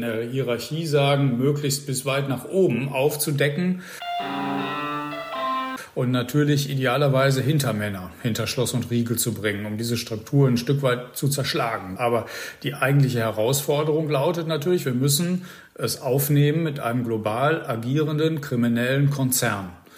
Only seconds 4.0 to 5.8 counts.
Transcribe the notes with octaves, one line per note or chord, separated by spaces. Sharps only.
F5
C#3 G3
D3
E5
C4 C6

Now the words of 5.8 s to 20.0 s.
und natürlich idealerweise Hintermänner hinter Schloss und Riegel zu bringen, um diese Strukturen ein Stück weit zu zerschlagen. Aber die eigentliche Herausforderung lautet natürlich, wir müssen es aufnehmen mit einem global agierenden kriminellen Konzern.